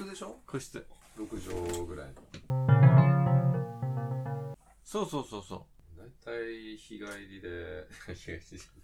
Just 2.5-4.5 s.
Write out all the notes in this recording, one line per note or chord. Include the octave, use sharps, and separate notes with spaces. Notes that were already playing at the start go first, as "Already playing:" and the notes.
Already playing: C3
A#2 C#3
C3 E3
C#3 F3
C3
A#2
C3
A#2
C3
A#2 C#3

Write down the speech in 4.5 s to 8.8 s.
そうそうそうそ大体日帰りで、日帰り。